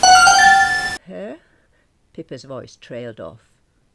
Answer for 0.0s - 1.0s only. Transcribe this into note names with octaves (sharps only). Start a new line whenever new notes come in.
F#5
F6
G5
A6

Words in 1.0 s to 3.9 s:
her. Pippa's voice trailed off.